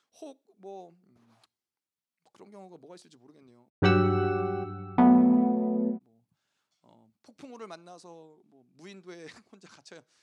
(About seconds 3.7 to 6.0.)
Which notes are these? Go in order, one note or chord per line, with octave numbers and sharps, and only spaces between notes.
G2 F#3 G4 F#5 E6
F#3 A3 B3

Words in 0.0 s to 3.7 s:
혹뭐 음, 뭐 그런 경우가 뭐가 있을지 모르겠네요.